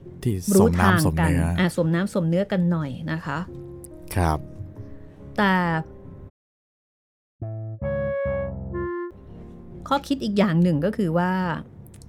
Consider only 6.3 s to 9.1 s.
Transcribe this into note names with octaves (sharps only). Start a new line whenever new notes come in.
A2
C#2 G#2 D#3 C#5
C2 F2
F4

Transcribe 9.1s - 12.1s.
ข้อคิดอีกอย่างหนึ่งก็คือว่า